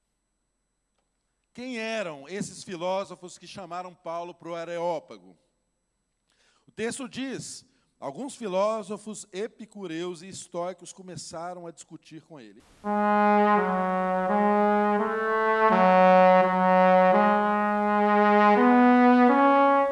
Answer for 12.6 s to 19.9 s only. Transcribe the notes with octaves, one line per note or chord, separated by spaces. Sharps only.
G#3
F#3
G#3
A3
F#3
F#3
G#3
B3
C#4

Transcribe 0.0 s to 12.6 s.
Quem eram esses filósofos que chamaram Paulo para o Areópago? O texto diz Alguns filósofos epicureus e estoicos começaram a discutir com ele.